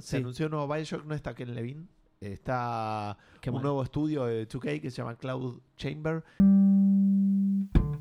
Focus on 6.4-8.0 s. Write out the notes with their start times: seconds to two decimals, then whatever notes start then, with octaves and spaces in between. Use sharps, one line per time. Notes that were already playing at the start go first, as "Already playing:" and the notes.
Already playing: G3
7.75 D3